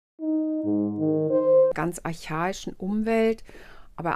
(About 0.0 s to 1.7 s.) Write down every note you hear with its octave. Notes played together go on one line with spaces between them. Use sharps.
D#4
G#2
D#3
C5